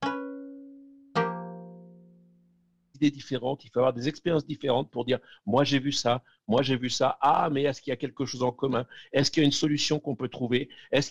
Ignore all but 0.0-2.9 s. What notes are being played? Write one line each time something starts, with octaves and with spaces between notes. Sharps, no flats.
C#4 B4
F3 A#3 G4